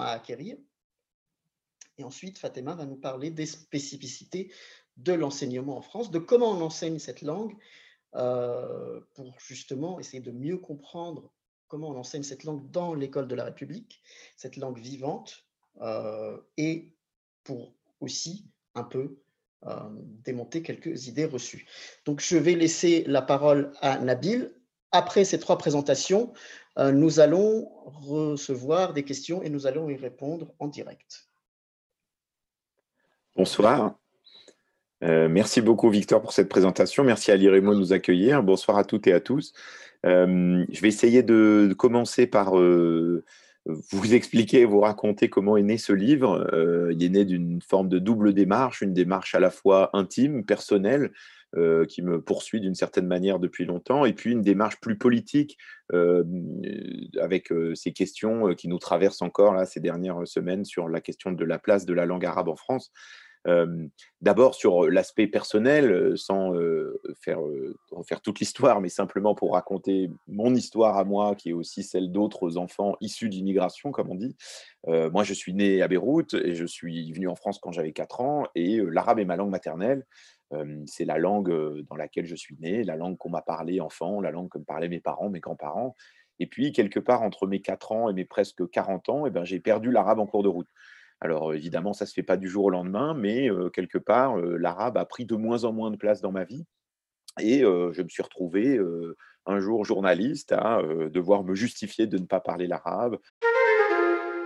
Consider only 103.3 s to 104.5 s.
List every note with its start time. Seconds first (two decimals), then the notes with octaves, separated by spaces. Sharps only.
103.42 A#4
103.54 C5
103.66 A4
103.78 G#4
103.89 F4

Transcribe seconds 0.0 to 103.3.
à acquérir. Et ensuite, Fatima va nous parler des spécificités de l'enseignement en France, de comment on enseigne cette langue euh, pour justement essayer de mieux comprendre comment on enseigne cette langue dans l'école de la République, cette langue vivante, euh, et pour aussi un peu euh, démonter quelques idées reçues. Donc je vais laisser la parole à Nabil. Après ces trois présentations, nous allons recevoir des questions et nous allons y répondre en direct. Bonsoir. Euh, merci beaucoup, Victor, pour cette présentation. Merci à l'IREMO de nous accueillir. Bonsoir à toutes et à tous. Euh, je vais essayer de, commencer par euh, vous expliquer, vous raconter comment est né ce livre. il est né d'une forme de double démarche, une démarche à la fois intime, personnelle, qui me poursuit d'une certaine manière depuis longtemps, et puis une démarche plus politique, avec ces questions qui nous traversent encore là, ces dernières semaines sur la question de la place de la langue arabe en France. D'abord sur l'aspect personnel, sans faire, faire toute l'histoire, mais simplement pour raconter mon histoire à moi, qui est aussi celle d'autres enfants issus d'immigration, comme on dit. moi, je suis né à Beyrouth et je suis venu en France quand j'avais 4 ans, et l'arabe est ma langue maternelle. c'est la langue dans laquelle je suis né, la langue qu'on m'a parlé enfant, la langue que me parlaient mes parents, mes grands-parents. Et puis, quelque part, entre mes 4 ans et mes presque 40 ans, eh ben, j'ai perdu l'arabe en cours de route. Alors évidemment, ça ne se fait pas du jour au lendemain, mais quelque part, l'arabe a pris de moins en moins de place dans ma vie. Et je me suis retrouvé un jour journaliste à devoir me justifier de ne pas parler l'arabe,